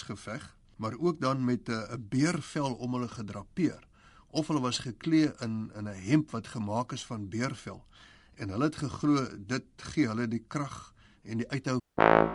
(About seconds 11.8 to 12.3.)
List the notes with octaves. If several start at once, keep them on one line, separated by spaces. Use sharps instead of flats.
A1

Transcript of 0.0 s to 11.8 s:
geveg, maar ook dan met 'n beervel om hulle gedrapeer of hulle was geklee in in 'n hemp wat gemaak is van beervel en hulle het geglo dit gee hulle die krag en die uithou